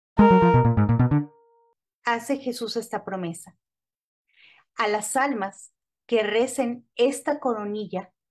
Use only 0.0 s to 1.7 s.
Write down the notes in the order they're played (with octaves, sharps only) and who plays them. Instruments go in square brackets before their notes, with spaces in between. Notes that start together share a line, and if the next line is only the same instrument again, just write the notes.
[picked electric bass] G#3 [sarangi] A#4
[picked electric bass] F#3
F3
B2
A#2
G#2
A#2
B2
D3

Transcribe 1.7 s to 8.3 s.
hace Jesús esta promesa. A las almas que recen esta coronilla,